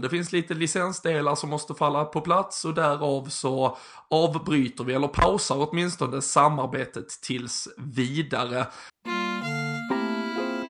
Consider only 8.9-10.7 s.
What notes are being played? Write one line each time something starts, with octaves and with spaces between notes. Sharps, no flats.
G3 A#3 F4 F6
D3 F5
A3 C4 E4 G4 A#5
C4 F4 G#4 C5